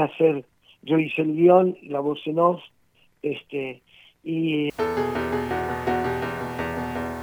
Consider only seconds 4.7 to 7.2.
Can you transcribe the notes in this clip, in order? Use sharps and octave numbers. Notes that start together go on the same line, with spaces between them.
E2 A4
B2 G#4
E2 G4
B2 G#4
E2 F#4
B2
E2 F#4
B2 G4
E2
B2
E2
B2
E2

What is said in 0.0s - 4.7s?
hacer, yo hice el guion, la voz en off, este, y